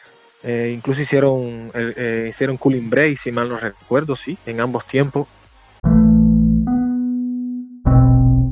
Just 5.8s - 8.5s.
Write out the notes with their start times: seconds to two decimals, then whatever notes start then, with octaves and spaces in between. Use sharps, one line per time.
5.84 A#1 E3 A3
6.67 B3
7.85 E1 A#1 B2 C4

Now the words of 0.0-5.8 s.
Eh, incluso hicieron, eh, hicieron cooling break, si mal no recuerdo, sí, en ambos tiempos.